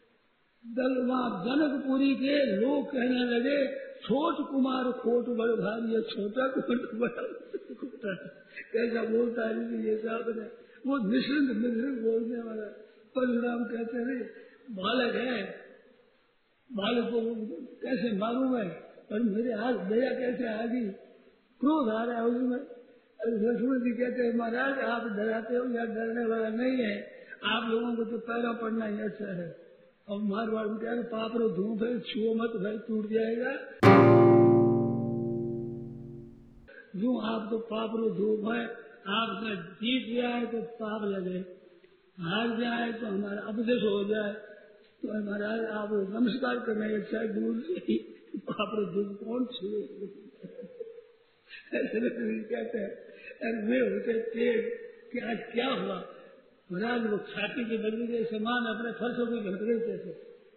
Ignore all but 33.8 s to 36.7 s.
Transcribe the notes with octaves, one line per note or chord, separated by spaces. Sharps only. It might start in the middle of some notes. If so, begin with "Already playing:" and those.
A#2 C#3 F3 G3